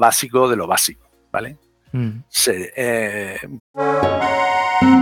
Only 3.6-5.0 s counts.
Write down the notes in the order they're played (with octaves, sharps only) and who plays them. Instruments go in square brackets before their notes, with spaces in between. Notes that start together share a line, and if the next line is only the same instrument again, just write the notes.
[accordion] D3 C#4
[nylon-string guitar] C#5 D#5
[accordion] F#5 A#5 C6
[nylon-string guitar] C4